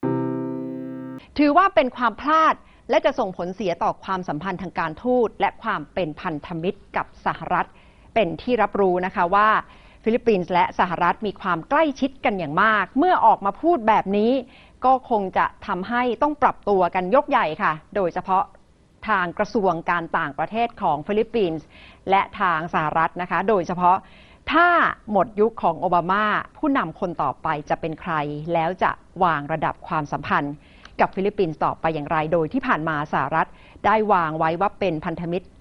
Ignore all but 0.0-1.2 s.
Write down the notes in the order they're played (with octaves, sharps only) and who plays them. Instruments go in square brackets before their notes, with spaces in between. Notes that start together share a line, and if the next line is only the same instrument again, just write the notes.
[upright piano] C3 E3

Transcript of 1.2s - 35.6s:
ถือว่าเป็นความพลาดและจะส่งผลเสียต่อความสัมพันธ์ทางการทูต และความเป็นพันธมิตรกับสหรัฐเป็นที่รับรู้นะคะว่าฟิลิปปินส์และสหรัฐมีความใกล้ชิดกันอย่างมาก เมื่อออกมาพูดแบบนี้ก็คงจะทำให้ต้องปรับตัวกันยกใหญ่ค่ะ โดยเฉพาะทางกระทรวงการต่างประเทศของฟิลิปปินส์และทางสหรัฐนะคะ โดยเฉพาะถ้าหมดยุคของโอบามาผู้นำคนต่อไปจะเป็นใครแล้วจะวางระดับความสัมพันธ์กับฟิลิปปินส์ต่อไปอย่างไร โดยที่ผ่านมาสหรัฐได้วางไว้ว่าเป็นพันธมิตร